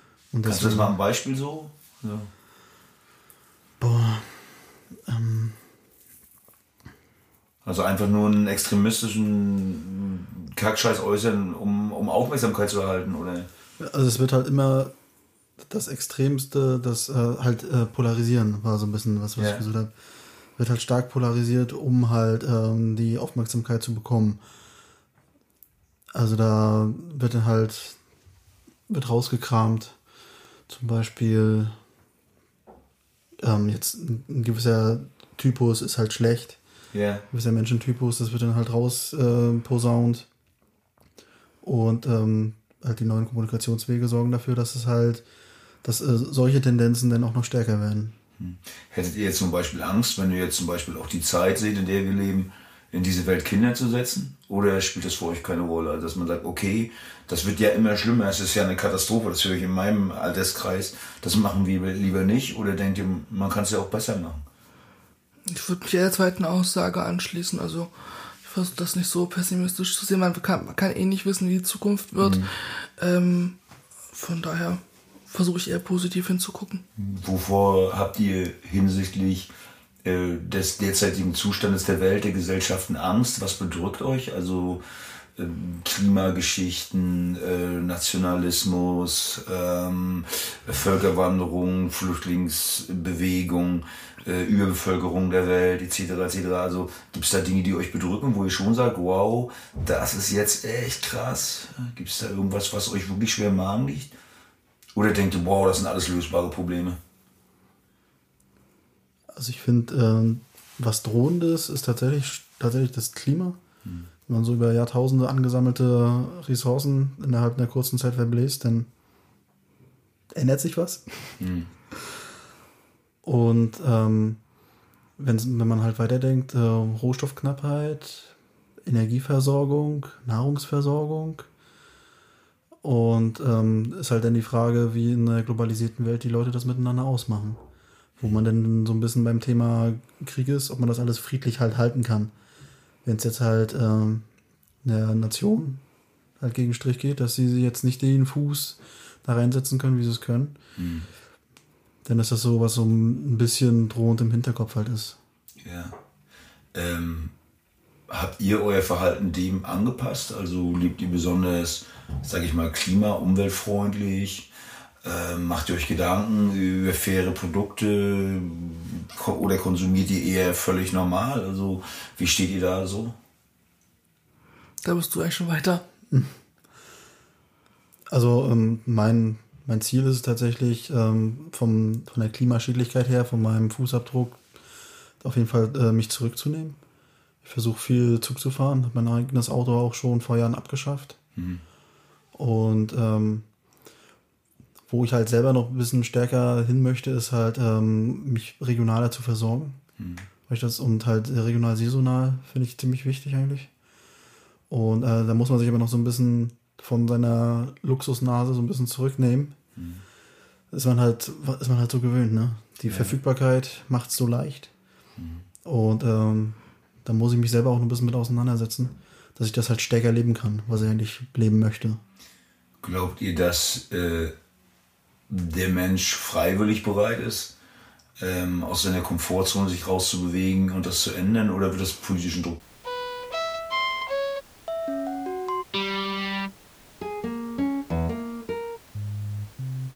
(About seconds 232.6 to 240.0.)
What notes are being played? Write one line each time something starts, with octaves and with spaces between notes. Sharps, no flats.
B4
E5
C6
C#5
E5
C#4
F#5
F#4
C6
G3
G#4
A#3
C#4
E2
A#3
A#4
G#2
C3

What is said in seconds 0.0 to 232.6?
Und Kannst du das mal ein Beispiel so? Ja. Boah. Ähm, also einfach nur einen extremistischen Kackscheiß äußern, um, um Aufmerksamkeit zu erhalten, oder? Also es wird halt immer das Extremste, das äh, halt äh, Polarisieren war so ein bisschen was, was ja. ich gesagt habe. Wird halt stark polarisiert, um halt ähm, die Aufmerksamkeit zu bekommen. Also da wird dann halt wird rausgekramt, zum Beispiel ähm, jetzt ein gewisser Typus ist halt schlecht Yeah. Bist ja Menschentypus, das wird dann halt raus äh, posaunt. Und ähm, halt die neuen Kommunikationswege sorgen dafür, dass es halt, dass äh, solche Tendenzen dann auch noch stärker werden. Hm. Hättet ihr jetzt zum Beispiel Angst, wenn ihr jetzt zum Beispiel auch die Zeit seht, in der wir leben, in diese Welt Kinder zu setzen? Oder spielt das für euch keine Rolle? Also, dass man sagt, okay, das wird ja immer schlimmer, es ist ja eine Katastrophe, das höre ich in meinem Alterskreis, das machen wir lieber nicht? Oder denkt ihr, man kann es ja auch besser machen? Ich würde mich der zweiten Aussage anschließen. Also ich versuche das nicht so pessimistisch zu sehen. Man kann, man kann eh nicht wissen, wie die Zukunft wird. Mhm. Ähm, von daher versuche ich eher positiv hinzugucken. Wovor habt ihr hinsichtlich äh, des derzeitigen Zustandes der Welt, der Gesellschaften Angst? Was bedrückt euch? Also ähm, Klimageschichten, äh, Nationalismus, ähm, Völkerwanderung, Flüchtlingsbewegung, äh, Überbevölkerung der Welt etc. etc. Also gibt es da Dinge, die euch bedrücken, wo ihr schon sagt, wow, das ist jetzt echt krass. Gibt es da irgendwas, was euch wirklich schwer im Magen liegt? Oder denkt ihr, wow, das sind alles lösbare Probleme? Also ich finde, ähm, was drohendes ist tatsächlich, tatsächlich das Klima. Hm wenn man so über Jahrtausende angesammelte Ressourcen innerhalb einer kurzen Zeit verbläst, dann ändert sich was. Mhm. Und ähm, wenn, wenn man halt weiterdenkt, äh, Rohstoffknappheit, Energieversorgung, Nahrungsversorgung. Und ähm, ist halt dann die Frage, wie in einer globalisierten Welt die Leute das miteinander ausmachen. Wo man dann so ein bisschen beim Thema Krieg ist, ob man das alles friedlich halt halten kann wenn es jetzt halt ähm, der Nation halt gegen Strich geht, dass sie jetzt nicht den Fuß da reinsetzen können, wie sie es können, mhm. dann ist das so, was so ein bisschen drohend im Hinterkopf halt ist. Ja. Ähm, habt ihr euer Verhalten dem angepasst? Also lebt ihr besonders, sage ich mal, klima-, umweltfreundlich? Ähm, macht ihr euch Gedanken über faire Produkte oder konsumiert ihr eher völlig normal? Also wie steht ihr da so? Da bist du eigentlich schon weiter. Also ähm, mein, mein Ziel ist es tatsächlich ähm, vom, von der Klimaschädlichkeit her, von meinem Fußabdruck auf jeden Fall äh, mich zurückzunehmen. Ich versuche viel Zug zu fahren, habe mein eigenes Auto auch schon vor Jahren abgeschafft. Mhm. Und ähm, wo ich halt selber noch ein bisschen stärker hin möchte, ist halt, ähm, mich regionaler zu versorgen. Mhm. Weil ich das, und halt regional saisonal finde ich ziemlich wichtig eigentlich. Und äh, da muss man sich aber noch so ein bisschen von seiner Luxusnase so ein bisschen zurücknehmen, ist man halt, ist man halt so gewöhnt, ne? Die Verfügbarkeit macht es so leicht. Und ähm, da muss ich mich selber auch ein bisschen mit auseinandersetzen, dass ich das halt stärker leben kann, was ich eigentlich leben möchte. Glaubt ihr, dass äh, der Mensch freiwillig bereit ist, ähm, aus seiner Komfortzone sich rauszubewegen und das zu ändern, oder wird das politischen Druck